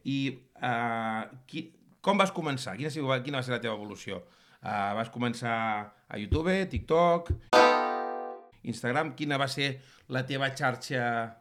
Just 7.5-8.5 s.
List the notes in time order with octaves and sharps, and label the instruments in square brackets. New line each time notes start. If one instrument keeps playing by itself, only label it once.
[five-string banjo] B3 D#4 F4 G4 A4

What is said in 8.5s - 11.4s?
Instagram? Quina va ser la teva xarxa